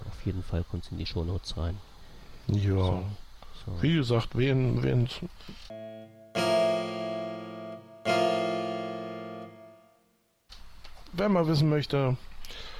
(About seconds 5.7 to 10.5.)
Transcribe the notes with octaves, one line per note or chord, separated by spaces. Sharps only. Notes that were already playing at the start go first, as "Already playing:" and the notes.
Already playing: A2
A2 F3 A#3 E4 A#4
A2 F3 A#3 F4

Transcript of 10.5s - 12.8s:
wer mal wissen möchte,